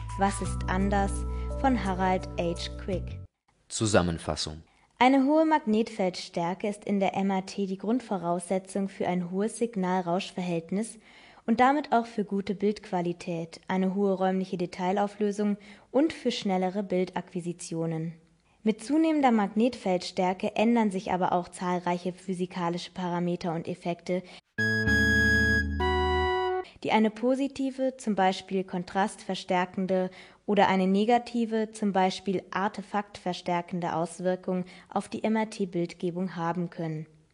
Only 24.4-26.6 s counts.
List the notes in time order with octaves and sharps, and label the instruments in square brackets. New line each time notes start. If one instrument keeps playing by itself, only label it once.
[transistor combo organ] A2 [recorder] G#6
[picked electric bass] D#2 G#3 C#4 [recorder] G#6
[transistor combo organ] F#4 [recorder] B5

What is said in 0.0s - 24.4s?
Was ist anders von Harald H. Quick. Zusammenfassung Eine hohe Magnetfeldstärke ist in der MRT die Grundvoraussetzung für ein hohes Signal-Rausch-Verhältnis und damit auch für gute Bildqualität, eine hohe räumliche Detailauflösung und für schnellere Bildakquisitionen. Mit zunehmender Magnetfeldstärke ändern sich aber auch zahlreiche physikalische Parameter und Effekte,